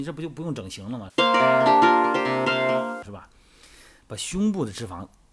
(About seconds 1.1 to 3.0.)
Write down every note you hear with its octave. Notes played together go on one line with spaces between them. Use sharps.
A#3 C5 F5
A#4 D5
C3
A#3
D4 G4
A#3 F4 A#4
A#3
G4 C5
C3
C3 C5 F5
A#3